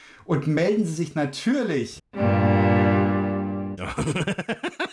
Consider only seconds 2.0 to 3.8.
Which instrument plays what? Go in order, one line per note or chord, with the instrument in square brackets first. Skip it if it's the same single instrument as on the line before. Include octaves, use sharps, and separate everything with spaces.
[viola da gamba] G2 A#2 G3